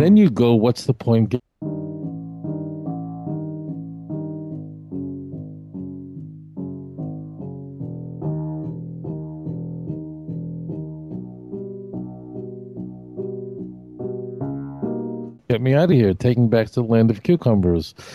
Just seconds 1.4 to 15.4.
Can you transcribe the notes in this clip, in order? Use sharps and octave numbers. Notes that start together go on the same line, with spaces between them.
G2 D#3
A1
G2 D#3
A1
G2 D#3
A1
G2 D#3
G#1
F#2 C#3
G#1
F#2 C#3
G#1
F#2 C#3
G#1
F#2 C#3
E1
D#2 D#3
E1
D#2 D#3
E1
D#2 D#3
E1
D#2 D#3
B1
B2 G3
B1
B2 G3
B1
B2 G3
B1
B2 G3
C#2
B2 G3 A#3 D#4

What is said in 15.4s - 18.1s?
Get, me out of here! Taking back to the land of cucumbers."